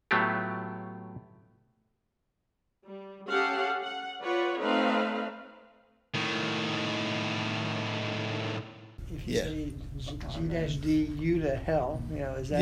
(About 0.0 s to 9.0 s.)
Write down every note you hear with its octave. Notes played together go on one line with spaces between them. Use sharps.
A2 F#3 A3 B3 F4 G4
G3
C#4 G4 A4 F5 F#5
F#5
F4 B4 C#5 D5 F#5
A3 C4 D#4 B4 C#5 F5
A2 D#3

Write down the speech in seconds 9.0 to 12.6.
If you yeah. say G dash D U to hell, you know, is that?